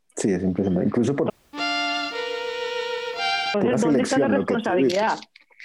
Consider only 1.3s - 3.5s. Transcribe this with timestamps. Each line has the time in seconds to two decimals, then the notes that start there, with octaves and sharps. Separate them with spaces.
1.54 D4 F5
2.13 A#4 B4
3.16 F5 G5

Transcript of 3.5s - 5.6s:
Entonces, ¿dónde está la responsabilidad?